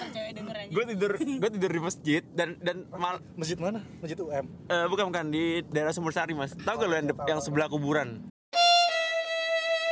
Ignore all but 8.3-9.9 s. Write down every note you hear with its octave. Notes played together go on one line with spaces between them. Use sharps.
F5
E5
E5